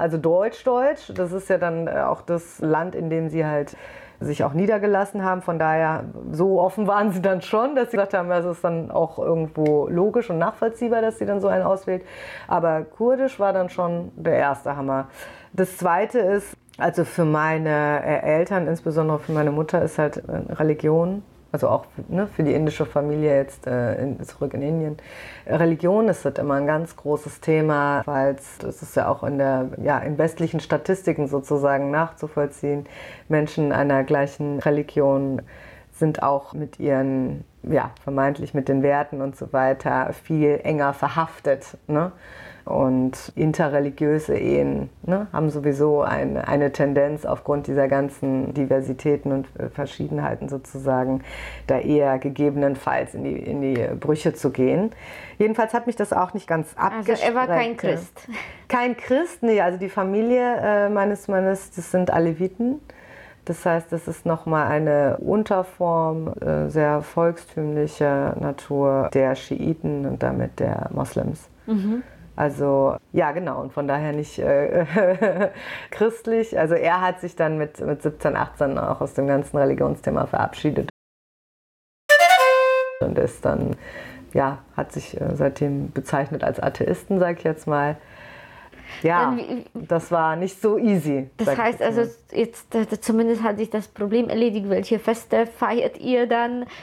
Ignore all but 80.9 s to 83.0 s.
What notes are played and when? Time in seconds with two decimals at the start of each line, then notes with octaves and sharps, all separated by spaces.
82.09 D5
82.19 F5
82.29 F#5
82.39 C5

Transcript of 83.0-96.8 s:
und ist dann, ja, hat sich äh, seitdem bezeichnet als Atheisten, sag ich jetzt mal. Ja, dann, das war nicht so easy. Das heißt also, jetzt zumindest hat sich das Problem erledigt. Welche Feste feiert ihr dann?